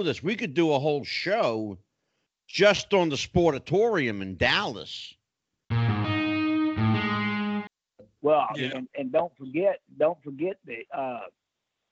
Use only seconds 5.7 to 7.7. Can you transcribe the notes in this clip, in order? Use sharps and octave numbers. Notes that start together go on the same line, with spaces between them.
A#2
G#2
D#4
A2
G#3